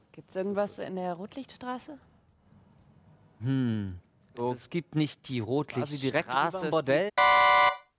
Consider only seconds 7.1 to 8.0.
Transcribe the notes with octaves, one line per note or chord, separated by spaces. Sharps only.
D5 F#5 B5 C6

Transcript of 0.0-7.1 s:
Gibt es irgendwas in der Rotlichtstraße? Hm. So es gibt nicht die Rotlichtstraße, es Bordell?